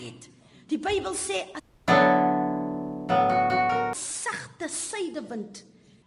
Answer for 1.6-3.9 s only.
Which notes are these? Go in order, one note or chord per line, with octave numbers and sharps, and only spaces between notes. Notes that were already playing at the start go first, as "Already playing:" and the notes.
D3 F#3 B3 D4 E4
A2 F#3 B3
F#4
F#4
A#4